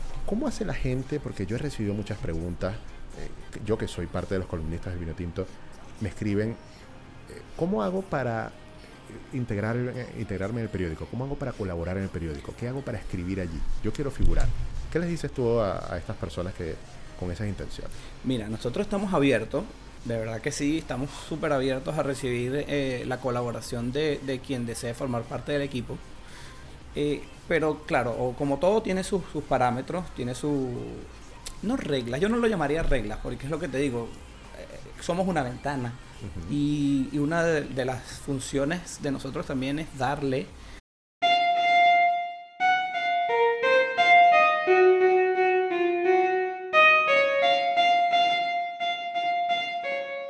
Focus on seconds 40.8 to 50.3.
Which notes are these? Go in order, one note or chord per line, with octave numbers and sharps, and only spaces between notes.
F5
F5
F#5
F5
A#4
C5
F5
D#5
F#4
F#4
F#4
F4
F#4
D#5
C#5
F5
F5
F5
F5
F5
F5
C#5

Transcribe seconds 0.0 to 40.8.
¿cómo hace la gente? Porque yo he recibido muchas preguntas. eh, yo que soy parte de los columnistas del Vino Tinto, me escriben, eh, ¿cómo hago para eh, integrar, integrarme en el periódico? ¿Cómo hago para colaborar en el periódico? ¿Qué hago para escribir allí? Yo quiero figurar. ¿Qué les dices tú a, estas personas que con esas intenciones? Mira, nosotros estamos abiertos, de verdad que sí, estamos súper abiertos a recibir eh, la colaboración de, quien desee formar parte del equipo. Eh, pero claro, o como todo tiene sus, sus parámetros, tiene su... no reglas, yo no lo llamaría reglas, porque es lo que te digo, somos una ventana y, y una de, de las funciones de nosotros también es darle